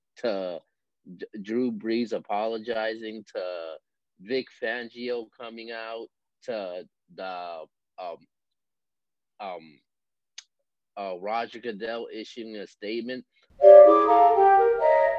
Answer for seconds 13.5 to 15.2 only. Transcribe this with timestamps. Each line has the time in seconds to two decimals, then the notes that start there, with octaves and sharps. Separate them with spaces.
13.60 G4 C#5 D5 F5
13.85 E4 G#4 D6
14.07 A4 F5 A#5
14.35 G4 G5
14.58 A#4
14.80 C#5 D#5 E5 A#5